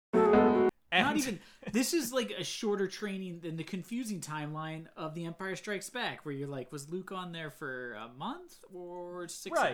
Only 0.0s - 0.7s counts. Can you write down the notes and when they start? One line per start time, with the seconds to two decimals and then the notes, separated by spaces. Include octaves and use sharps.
0.13 F#3 A3 A4
0.26 G#4
0.33 G#3 B3 A4
0.53 F#4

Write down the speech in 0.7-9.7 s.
And Not even this is like a shorter training than the confusing timeline of The Empire Strikes Back, where you're like, was Luke on there for a month or six right.